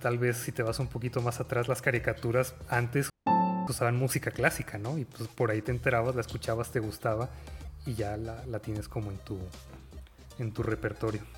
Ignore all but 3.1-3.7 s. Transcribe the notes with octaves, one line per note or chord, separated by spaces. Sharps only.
A2 F#3 C4 A5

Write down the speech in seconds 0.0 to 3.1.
tal vez si te vas un poquito más atrás, las caricaturas antes